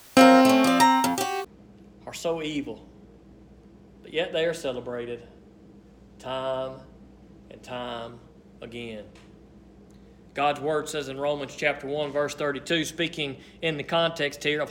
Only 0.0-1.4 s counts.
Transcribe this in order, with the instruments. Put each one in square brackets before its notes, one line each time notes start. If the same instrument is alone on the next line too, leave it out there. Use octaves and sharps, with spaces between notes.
[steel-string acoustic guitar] F3 F#3 A#4 [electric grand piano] C4
[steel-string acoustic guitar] A3 C#4
F3 D5
A#5
F2
F#4 G4